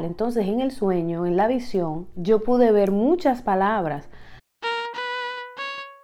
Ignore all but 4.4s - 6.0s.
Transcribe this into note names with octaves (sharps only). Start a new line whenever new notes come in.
A#4
B4
C#5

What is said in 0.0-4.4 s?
Entonces en el sueño, en la visión, yo pude ver muchas palabras,